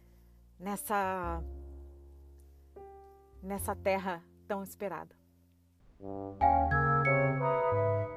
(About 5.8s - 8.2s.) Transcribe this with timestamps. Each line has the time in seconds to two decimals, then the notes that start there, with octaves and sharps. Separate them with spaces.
6.01 G2
6.41 D#2 C#4 F5 G5 G#5
6.71 C#3 A#3 E6 G#6
7.05 C3 C#5 C#7
7.40 B4 E5 A#5 D#6
7.72 G#2 E5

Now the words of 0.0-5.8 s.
nessa nessa terra tão esperada.